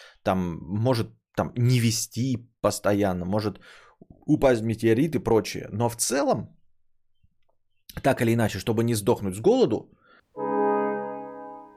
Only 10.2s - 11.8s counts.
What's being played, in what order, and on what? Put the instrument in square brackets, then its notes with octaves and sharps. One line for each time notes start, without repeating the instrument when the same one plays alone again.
[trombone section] C#3 G#3 D#4 G#4 B4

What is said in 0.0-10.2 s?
там может там не вести постоянно, может упасть метеорит и прочее. Но в целом, так или иначе, чтобы не сдохнуть с голоду,